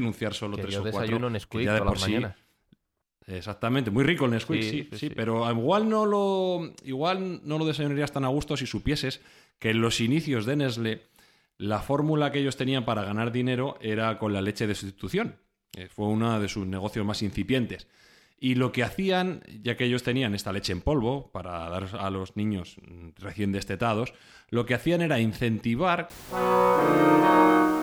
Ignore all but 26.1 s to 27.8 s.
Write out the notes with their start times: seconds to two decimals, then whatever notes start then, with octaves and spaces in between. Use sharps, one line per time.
26.30 B2 F#3 B3
26.74 D3 F3 A#3 D#4
27.18 A#2 F#3 A#3 D#4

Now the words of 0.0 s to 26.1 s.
a enunciar solo Que tres yo o cuatro. desayuno Nesquik ya de por sí-. Exactamente, muy rico el Nesquik, Sí, sí, sí, sí, sí. pero igual no lo igual no lo desayunarías tan a gusto si supieses que en los inicios de Nestlé la fórmula que ellos tenían para ganar dinero era con la leche de sustitución. Eh, fue uno de sus negocios más incipientes. Y lo que hacían, ya que ellos tenían esta leche en polvo para dar a los niños mm, recién destetados, lo que hacían era incentivar